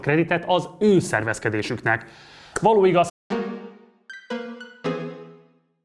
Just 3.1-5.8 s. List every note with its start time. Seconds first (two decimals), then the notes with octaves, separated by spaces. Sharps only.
3.30 G3 G#3 A#3 F#4 A#4
4.10 G6 B6
4.30 A#3 B4
4.60 F#6
4.84 E3 B3 C4 G#4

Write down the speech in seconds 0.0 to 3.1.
kreditet az ő szervezkedésüknek. Való igaz,